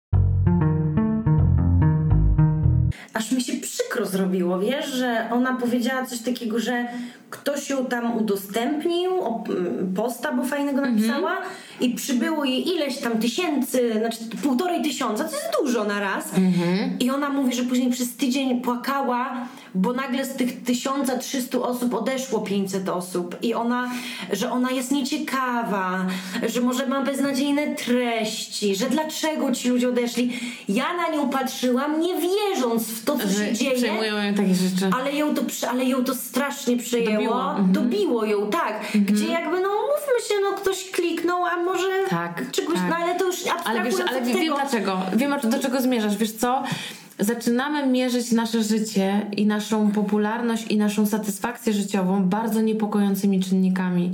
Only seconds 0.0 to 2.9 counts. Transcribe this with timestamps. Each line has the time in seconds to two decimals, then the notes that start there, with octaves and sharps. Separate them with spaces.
0.13 F#1
0.47 F3
0.61 D#3
0.97 A3
1.27 D#3
1.38 F1
1.58 F2
1.82 D#3
2.10 G#1
2.38 D#3
2.63 E1